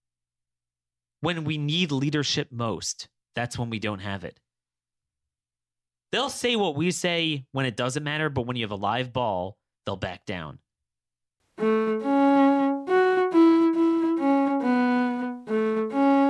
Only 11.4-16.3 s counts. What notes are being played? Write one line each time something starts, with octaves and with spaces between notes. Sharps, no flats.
A3
C#4
F#4
E4
E4
C#4
B3
A3
C#4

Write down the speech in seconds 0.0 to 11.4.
When we need leadership most, that's when we don't have it. They'll say what we say when it doesn't matter, but when you have a live ball, they'll back down.